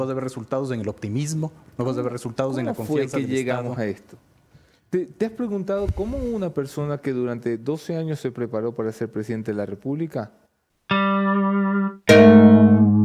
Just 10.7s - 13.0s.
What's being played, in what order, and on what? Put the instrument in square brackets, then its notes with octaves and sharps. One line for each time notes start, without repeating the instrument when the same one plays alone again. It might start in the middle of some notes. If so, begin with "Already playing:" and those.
[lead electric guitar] G3
[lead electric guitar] G#2 [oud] A3 D#4 A#4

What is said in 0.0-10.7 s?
vas a ver resultados en el optimismo, no vas a ver resultados en la ¿Cómo confianza fue que del llegamos Estado. a esto? ¿Te, te has preguntado cómo una persona que durante 12 años se preparó para ser presidente de la República,